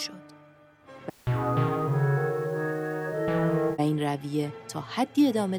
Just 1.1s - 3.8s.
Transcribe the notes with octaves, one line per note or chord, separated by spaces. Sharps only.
B2 C#4 E4 G#4
D#3
C#3 F#4 A4 C#5
D#3
D#4 F#4 C#5
E4 A4 D#5
E3
D#3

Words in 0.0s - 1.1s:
شد و